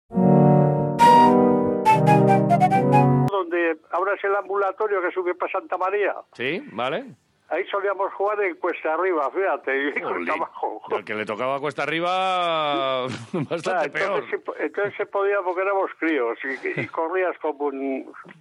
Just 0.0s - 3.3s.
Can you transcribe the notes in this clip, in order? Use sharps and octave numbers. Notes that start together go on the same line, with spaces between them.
D3 F#3 A#3
D#3 G3 B3 A#5
C3 D#3 G3 A5
G#5
G5
F5
F#5
C#3 F#3 B3 G5
G#5